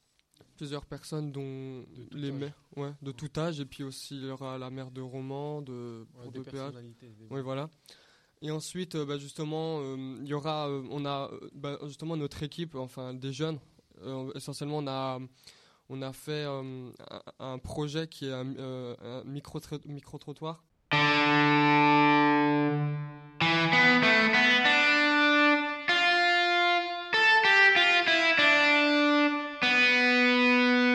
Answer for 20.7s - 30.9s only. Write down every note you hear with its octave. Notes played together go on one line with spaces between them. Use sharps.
D3
E3
B3
A3
B3
D4
F4
A4
G4
F4
E4
D4
B3